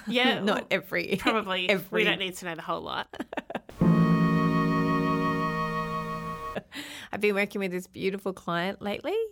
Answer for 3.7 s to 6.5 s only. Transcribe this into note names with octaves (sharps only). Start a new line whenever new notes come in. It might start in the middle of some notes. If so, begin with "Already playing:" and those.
F#2 E3 F3 A3 A#4 D#5 C#6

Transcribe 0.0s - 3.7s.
Yeah, not well, every Probably. every We don't need to know the whole lot.